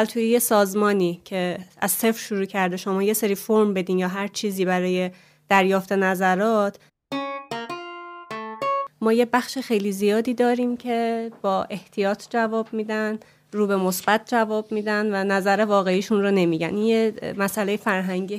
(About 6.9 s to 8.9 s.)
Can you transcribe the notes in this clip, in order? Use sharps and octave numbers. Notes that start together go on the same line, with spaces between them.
C#4
A#3
F4
A3
C#5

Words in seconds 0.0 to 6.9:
توی یه سازمانی که از صفر شروع کرده شما یه سری فرم بدین یا هر چیزی برای دریافت نظرات